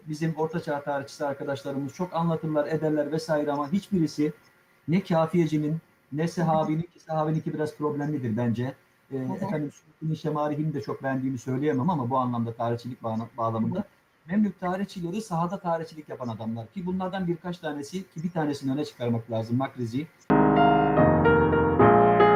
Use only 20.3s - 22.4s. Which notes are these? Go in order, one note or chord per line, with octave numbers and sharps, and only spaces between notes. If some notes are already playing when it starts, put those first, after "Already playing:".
Already playing: C2 C3 D#3 G#3
F5
F1 D#2 D#3 D#5
A#4
A#4
A#1 A#2 F3 G#3 G#4
G#4